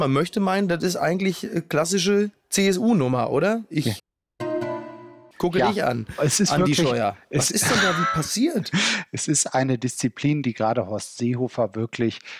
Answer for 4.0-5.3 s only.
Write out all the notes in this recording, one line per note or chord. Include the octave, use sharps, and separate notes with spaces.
D#4 F4
D4 E4